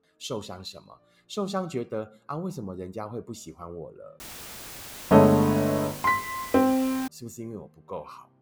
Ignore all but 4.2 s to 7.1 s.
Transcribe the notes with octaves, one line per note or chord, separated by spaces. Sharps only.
G1 D3 G#3 A3 C#5 D#5
C6 B6
C4